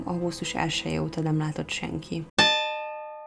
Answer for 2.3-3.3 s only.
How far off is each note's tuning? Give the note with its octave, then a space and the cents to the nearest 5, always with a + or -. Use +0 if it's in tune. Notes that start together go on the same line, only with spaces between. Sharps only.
D#5 -35 A5 +0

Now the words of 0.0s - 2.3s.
augusztus 1 óta nem látott senki.